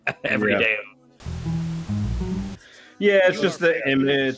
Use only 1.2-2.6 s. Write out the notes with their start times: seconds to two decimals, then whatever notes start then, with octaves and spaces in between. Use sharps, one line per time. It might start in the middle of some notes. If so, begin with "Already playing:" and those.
1.26 E1
1.46 E3
1.89 G#2
2.04 A#1
2.21 F#3
2.33 G2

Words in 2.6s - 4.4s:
Yeah, it's just the image.